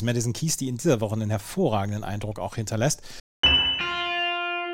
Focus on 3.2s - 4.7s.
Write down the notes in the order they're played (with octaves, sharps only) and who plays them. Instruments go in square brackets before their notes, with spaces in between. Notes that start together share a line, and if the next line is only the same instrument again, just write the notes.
[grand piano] E7 F#7
[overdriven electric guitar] F4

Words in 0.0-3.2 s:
Madison Keys, die in dieser Woche einen hervorragenden Eindruck auch hinterlässt.